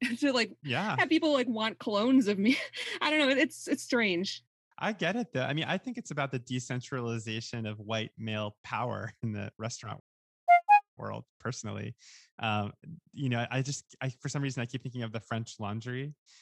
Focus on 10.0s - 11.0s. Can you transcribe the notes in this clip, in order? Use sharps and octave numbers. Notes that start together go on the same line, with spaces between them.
F5
G#5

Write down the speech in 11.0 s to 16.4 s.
world. Personally, um, you know, I just, I for some reason, I keep thinking of the French Laundry